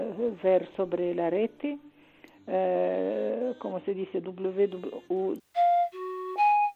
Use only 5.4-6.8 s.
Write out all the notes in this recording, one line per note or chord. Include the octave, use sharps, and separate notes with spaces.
F5
F#4
G#5